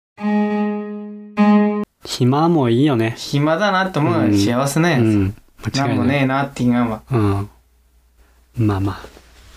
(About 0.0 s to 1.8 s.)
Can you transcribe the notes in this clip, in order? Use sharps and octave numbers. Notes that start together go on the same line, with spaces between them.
G#3
G#3